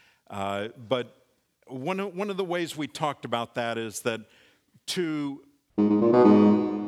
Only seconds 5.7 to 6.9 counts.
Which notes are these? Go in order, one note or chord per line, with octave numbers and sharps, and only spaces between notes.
G#2
G#2
A#2
B2
G#2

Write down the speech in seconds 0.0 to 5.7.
Uh, but one of, one of the ways we talked about that is that to